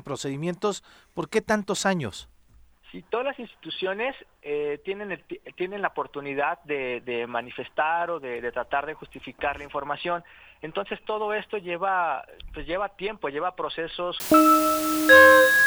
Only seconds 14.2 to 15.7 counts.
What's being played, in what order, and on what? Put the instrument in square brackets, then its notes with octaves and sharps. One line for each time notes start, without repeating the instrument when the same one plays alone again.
[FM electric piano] D#4 E6
[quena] C5 [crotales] G#6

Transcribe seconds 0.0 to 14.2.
procedimientos. ¿Por qué tantos años? Si todas las instituciones eh, tienen, tienen la oportunidad de, de manifestar o de, de, tratar de justificar la información. Entonces todo esto lleva, pues lleva tiempo, lleva procesos